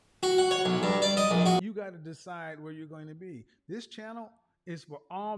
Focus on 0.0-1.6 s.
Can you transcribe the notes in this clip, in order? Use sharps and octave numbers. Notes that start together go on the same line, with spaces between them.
F#4
F#5
C#5
B1
G2
D5
D#5
A#1
F#4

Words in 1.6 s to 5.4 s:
you got to decide where you're going to be. This channel is for all